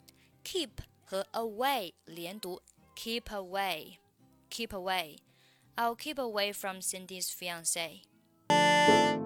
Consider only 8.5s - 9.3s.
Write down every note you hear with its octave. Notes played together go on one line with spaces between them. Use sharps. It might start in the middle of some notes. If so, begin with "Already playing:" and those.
Already playing: D3 F3 A3 D4 G4
D#3 A3 C4 F4 A4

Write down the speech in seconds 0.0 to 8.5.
Keep 和 away 连读，keep away, keep away. I'll keep away from Cindy's fiance.